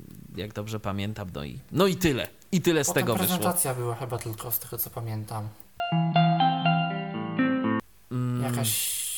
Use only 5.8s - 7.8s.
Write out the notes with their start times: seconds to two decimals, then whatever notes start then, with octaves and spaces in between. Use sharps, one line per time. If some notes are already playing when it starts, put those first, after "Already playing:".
Already playing: F5
5.92 E3
6.15 E3 F5
6.40 C4 G5
6.65 E3 F5
6.90 G3
7.14 A2
7.39 C4
7.64 A2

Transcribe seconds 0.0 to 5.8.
jak dobrze pamiętam, no i, no i tyle. I tyle z Potem tego wyszło. prezentacja była chyba tylko z tego co pamiętam.